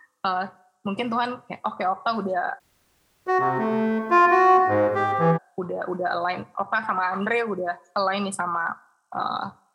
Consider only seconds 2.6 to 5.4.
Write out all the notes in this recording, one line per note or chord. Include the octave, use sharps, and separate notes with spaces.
F#4
C3
A3
F4
F#4
G#2
G4
E3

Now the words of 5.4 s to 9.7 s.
udah udah align Okta sama Andre udah align nih sama uh,